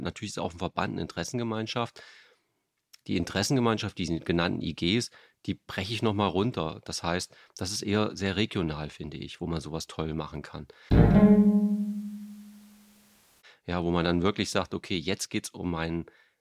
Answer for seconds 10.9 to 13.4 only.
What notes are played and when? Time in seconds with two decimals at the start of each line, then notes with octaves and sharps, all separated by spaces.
10.91 G#1 A#2 D3 D#3
11.10 G3 G#3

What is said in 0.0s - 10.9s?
Natürlich ist auch ein Verband eine Interessengemeinschaft. Die Interessengemeinschaft, die genannten IGs, die breche ich nochmal runter. Das heißt, das ist eher sehr regional, finde ich, wo man sowas toll machen kann.